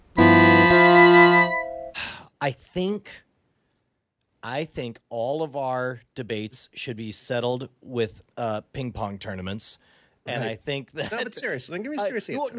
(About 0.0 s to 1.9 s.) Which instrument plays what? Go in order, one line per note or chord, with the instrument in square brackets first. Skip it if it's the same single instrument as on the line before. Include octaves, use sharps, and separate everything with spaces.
[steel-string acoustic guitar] G2 B3 E4 [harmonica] F3 [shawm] B5
[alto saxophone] F4 [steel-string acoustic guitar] C5 E5 F5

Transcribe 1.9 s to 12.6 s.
I think I think all of our debates should be settled with uh, ping pong tournaments. And Right. I think that No, but seriously, give me a Uh, serious well, answer.